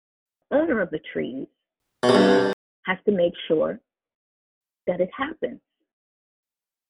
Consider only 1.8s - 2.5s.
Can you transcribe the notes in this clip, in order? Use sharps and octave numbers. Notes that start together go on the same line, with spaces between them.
B2
C3
G2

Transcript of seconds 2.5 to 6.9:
has to make sure that it happens.